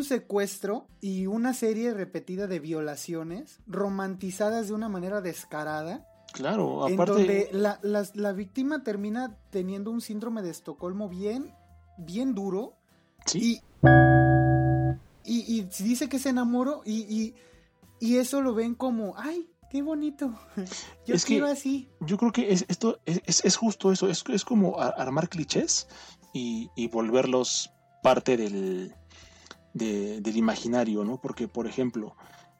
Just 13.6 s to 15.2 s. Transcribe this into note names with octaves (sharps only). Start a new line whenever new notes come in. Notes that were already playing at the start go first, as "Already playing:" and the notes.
D2 C3 E4 D5 F#5 G#6